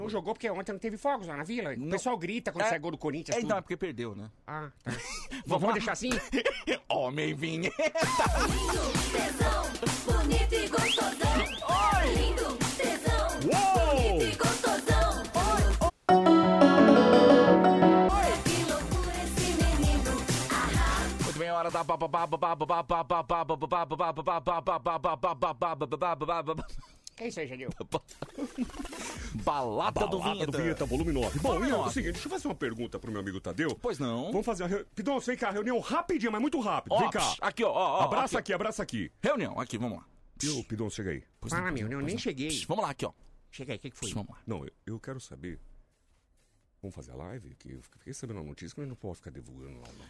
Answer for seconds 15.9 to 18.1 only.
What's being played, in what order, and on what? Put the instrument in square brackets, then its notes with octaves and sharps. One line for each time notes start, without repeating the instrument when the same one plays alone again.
[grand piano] F#3 [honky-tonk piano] F#4
[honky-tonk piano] E4
[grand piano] F#3
[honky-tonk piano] C#4
[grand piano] A3 [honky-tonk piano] C#4
[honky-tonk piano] C#4
B3
[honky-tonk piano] B3 [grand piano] D4
[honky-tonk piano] C#4
[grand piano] F#3 [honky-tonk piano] E4
[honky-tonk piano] F#4
[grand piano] F#3 [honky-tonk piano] E4